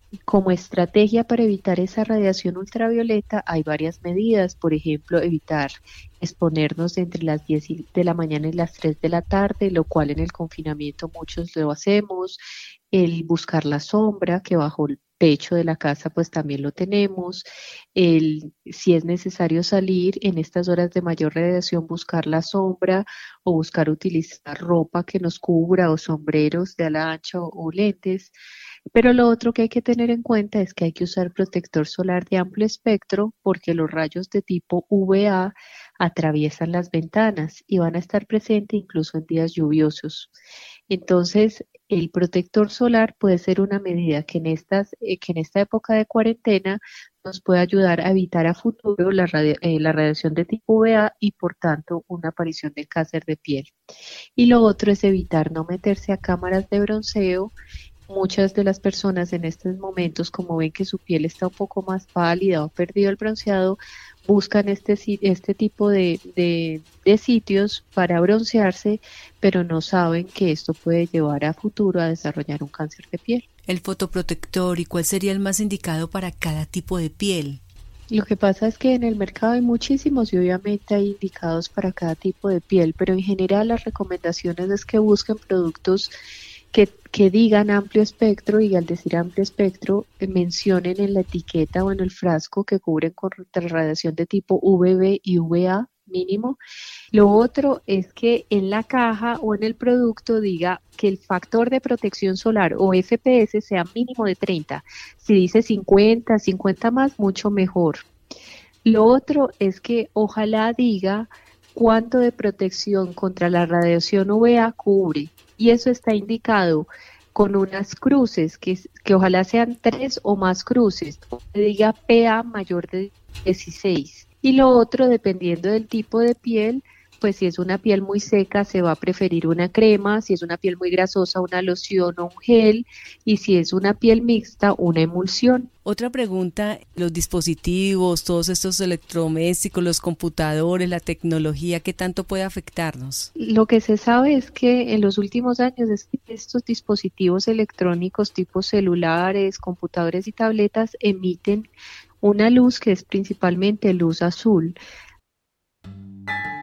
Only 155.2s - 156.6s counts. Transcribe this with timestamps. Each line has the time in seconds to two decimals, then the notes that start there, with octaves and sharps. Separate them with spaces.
155.84 G2
156.28 G#5 A6 B6
156.44 D3